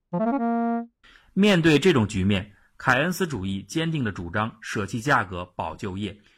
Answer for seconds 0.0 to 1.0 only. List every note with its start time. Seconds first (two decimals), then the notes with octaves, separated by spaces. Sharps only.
0.13 F3
0.19 A3
0.26 A#3
0.32 C#4
0.39 A#3